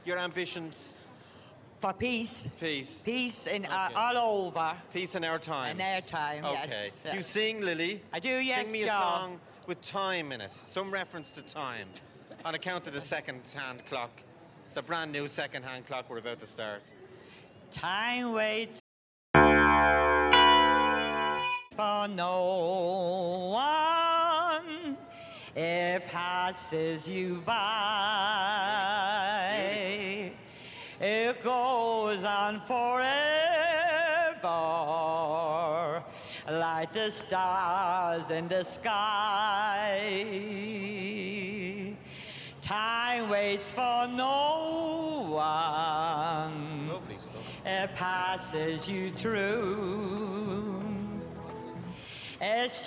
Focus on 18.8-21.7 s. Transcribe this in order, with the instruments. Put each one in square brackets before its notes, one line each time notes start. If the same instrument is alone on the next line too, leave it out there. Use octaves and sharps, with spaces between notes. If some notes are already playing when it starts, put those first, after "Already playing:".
[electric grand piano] D2
[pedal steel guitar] B4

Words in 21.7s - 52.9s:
for no one. It passes you by. It goes on forever, like the stars in the sky. Time waits for no one. It passes you through. It's